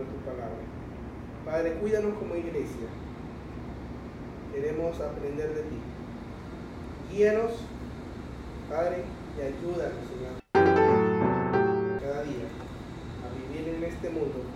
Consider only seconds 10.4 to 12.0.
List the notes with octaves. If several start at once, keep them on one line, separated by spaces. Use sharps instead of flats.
F#2 E3 G4
G4
A4
A2 F#3
E2 C3 F#3
A2 F#3 G4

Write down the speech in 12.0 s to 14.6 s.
cada día a vivir en este mundo